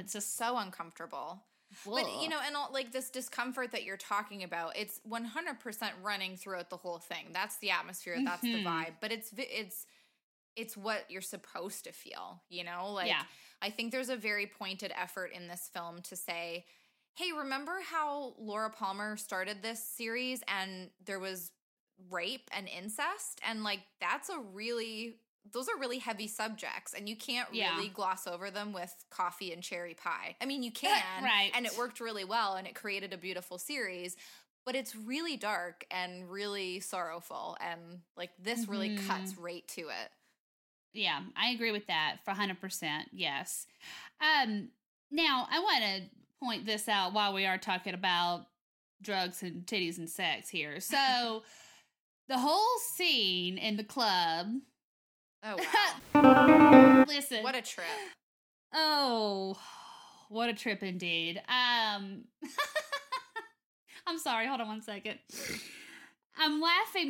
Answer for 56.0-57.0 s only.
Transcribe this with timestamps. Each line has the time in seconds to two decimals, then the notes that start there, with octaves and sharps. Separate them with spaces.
56.15 D4
56.24 C4
56.36 D4
56.48 D#4
56.60 D4
56.72 C4